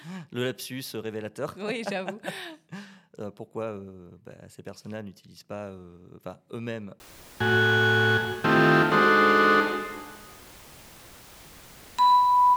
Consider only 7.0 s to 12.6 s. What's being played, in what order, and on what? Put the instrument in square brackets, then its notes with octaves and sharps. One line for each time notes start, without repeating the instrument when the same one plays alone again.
[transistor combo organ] A2 F#4 G#5
D#3 A3 C4 E4 F4 G4
G#3 D4 D#4 F#4 A4 C5
[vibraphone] B5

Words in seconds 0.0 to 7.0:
le lapsus révélateur. Oui, j'avoue. Pourquoi bah, ces personnes-là n'utilisent pas, enfin eux-mêmes,